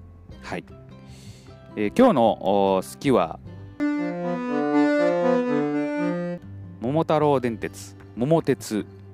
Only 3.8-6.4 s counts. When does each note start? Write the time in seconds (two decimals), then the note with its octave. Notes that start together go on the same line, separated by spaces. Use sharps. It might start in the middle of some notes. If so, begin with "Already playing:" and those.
Already playing: D4
3.98 F3
4.24 B3
4.48 D3
4.73 D4
4.99 F3
5.23 B3
5.48 D3
5.73 D4
5.98 F3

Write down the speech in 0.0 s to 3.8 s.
はい。えー、今日の好きは、